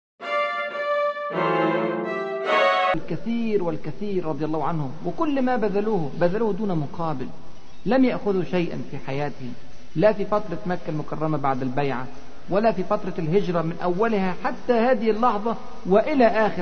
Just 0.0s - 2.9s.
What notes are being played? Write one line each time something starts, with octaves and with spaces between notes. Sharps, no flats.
D5 F5
D5
E3 F#3 A3 F4 A4 C5
G4 E5
C#5 D#5 E5 F#5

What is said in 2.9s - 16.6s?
الكثير والكثير رضي الله عنهم وكل ما بذلوه بذلوه دون مقابل لم يأخذوا شيئا في حياتهم. لا في فترة مكة المكرمة بعد البيعة ولا في فترة الهجرة من أولها حتى هذه اللحظة وإلى آخر